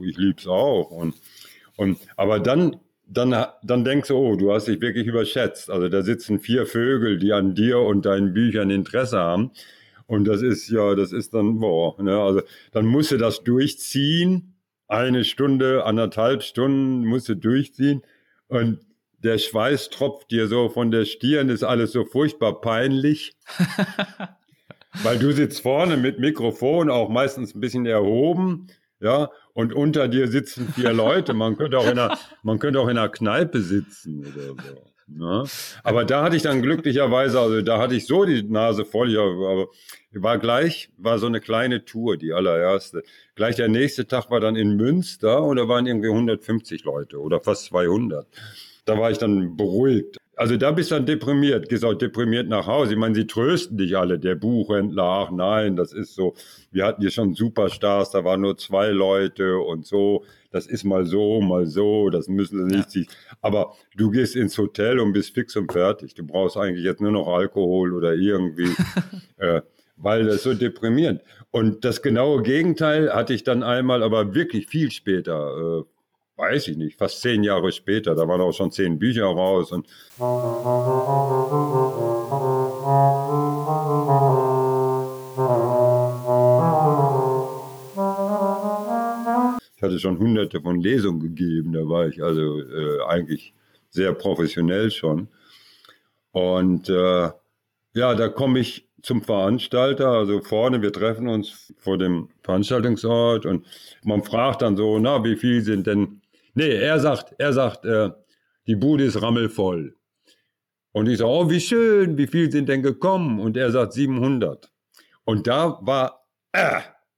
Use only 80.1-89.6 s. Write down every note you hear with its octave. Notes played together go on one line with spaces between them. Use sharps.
B2
A#2
B2
C3
C#3
C3
D3
C3
A#2
C#3
C3
C#3
D3
D#3
D3
C#3
C#3
C3
C3
B2
A#2
B2
B2
E3
D#3
D3
C#3
C3
G3
G3
G#3
G3
G#3
A#3
A#3
B3